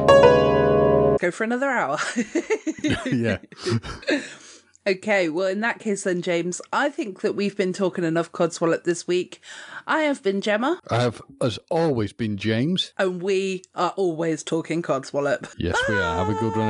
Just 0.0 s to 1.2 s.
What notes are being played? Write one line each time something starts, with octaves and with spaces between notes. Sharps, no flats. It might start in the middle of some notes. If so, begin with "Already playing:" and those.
Already playing: D#2 C#3 G#3
C#5
B4